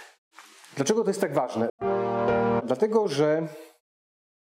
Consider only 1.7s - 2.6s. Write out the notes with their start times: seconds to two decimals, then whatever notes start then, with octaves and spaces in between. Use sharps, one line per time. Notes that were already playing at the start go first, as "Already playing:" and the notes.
1.81 A#2 G3 A#3 G4
2.28 A#4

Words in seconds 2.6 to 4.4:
Dlatego, że